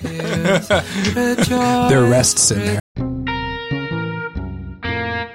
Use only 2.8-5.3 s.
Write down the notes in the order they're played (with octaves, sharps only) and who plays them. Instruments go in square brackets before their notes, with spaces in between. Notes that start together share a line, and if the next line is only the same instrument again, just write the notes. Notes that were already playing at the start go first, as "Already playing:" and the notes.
[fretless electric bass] D1 B2 C4
[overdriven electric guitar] A#4
[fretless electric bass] C#3 C#4
A2 E3
C2 F#2
[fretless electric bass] F2 A2 [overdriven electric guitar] A#3